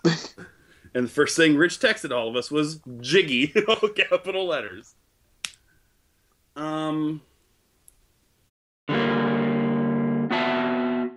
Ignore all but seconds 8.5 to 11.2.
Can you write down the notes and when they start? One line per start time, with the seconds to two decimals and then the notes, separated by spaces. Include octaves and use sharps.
8.89 D3 G3 A#3
10.31 B3 F#4 E5 A5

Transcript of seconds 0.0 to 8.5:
and the first thing Rich texted all of us was jiggy all capital letters. Um